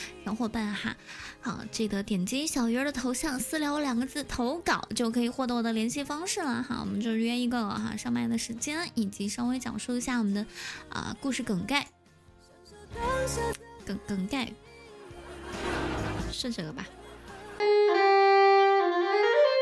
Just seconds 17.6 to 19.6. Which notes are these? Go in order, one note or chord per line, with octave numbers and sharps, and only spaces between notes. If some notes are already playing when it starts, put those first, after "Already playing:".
Already playing: G#4
F4
G4
F4
F4
G4
G#4
A#4
D5
C5